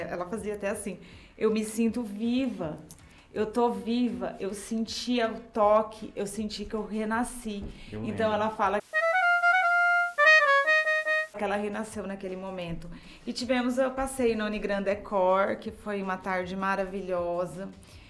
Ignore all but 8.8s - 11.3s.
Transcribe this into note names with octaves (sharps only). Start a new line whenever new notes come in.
D#5
E5
F#5
F5
F5
F#5
F5
D5
D#5
D5
C#5
D#5
D#5
D#5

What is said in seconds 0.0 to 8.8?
ela fazia até assim: eu me sinto viva. Eu tô viva, eu senti o toque, eu senti que eu renasci. Eu então ela fala